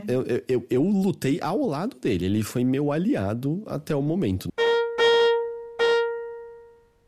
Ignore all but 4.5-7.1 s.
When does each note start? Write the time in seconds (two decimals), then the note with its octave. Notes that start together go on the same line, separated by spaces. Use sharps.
4.59 A#4
4.99 A#4
5.80 A#4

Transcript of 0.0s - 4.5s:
eu, eu, eu, lutei ao lado dele, ele foi meu aliado até o momento.